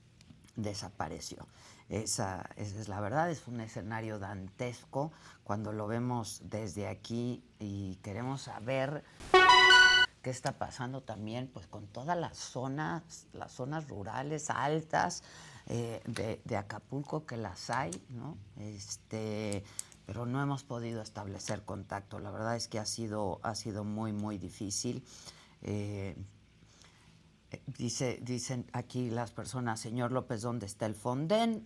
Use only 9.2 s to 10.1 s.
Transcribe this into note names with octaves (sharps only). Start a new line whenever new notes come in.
F#4
B5
F#6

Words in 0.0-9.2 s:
Desapareció. Esa, esa, es la verdad, es un escenario dantesco cuando lo vemos desde aquí y queremos saber